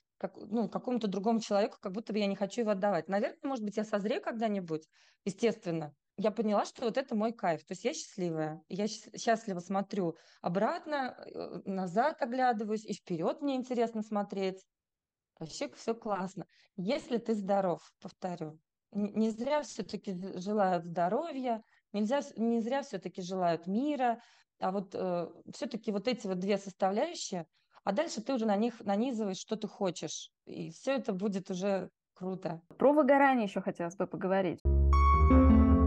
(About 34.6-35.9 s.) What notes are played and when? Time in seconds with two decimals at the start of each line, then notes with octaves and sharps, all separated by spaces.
34.65 C#2
34.93 C#6
35.14 D#2
35.30 C4
35.50 A3
35.69 F2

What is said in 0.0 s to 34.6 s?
как, ну, какому-то другому человеку, как будто бы я не хочу его отдавать. Наверное, может быть, я созрею когда-нибудь, естественно. Я поняла, что вот это мой кайф. То есть я счастливая. Я счастливо смотрю обратно, э, назад оглядываюсь, и вперед мне интересно смотреть. Вообще все классно. Если ты здоров, повторю, не зря все-таки желают здоровья, нельзя, не зря все-таки желают мира, а вот э, все-таки вот эти вот две составляющие, а дальше ты уже на них нанизываешь, что ты хочешь, и все это будет уже круто. Про выгорание еще хотелось бы поговорить.